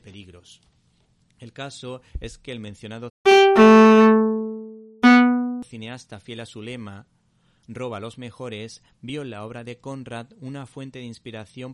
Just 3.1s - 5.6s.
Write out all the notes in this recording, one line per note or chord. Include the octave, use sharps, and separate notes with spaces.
G4
A3
B3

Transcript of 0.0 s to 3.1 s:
peligros. El caso es que el mencionado